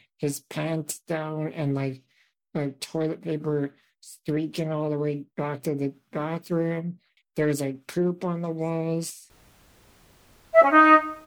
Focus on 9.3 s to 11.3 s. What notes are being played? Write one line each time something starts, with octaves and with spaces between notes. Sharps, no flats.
E5
C#4
D#4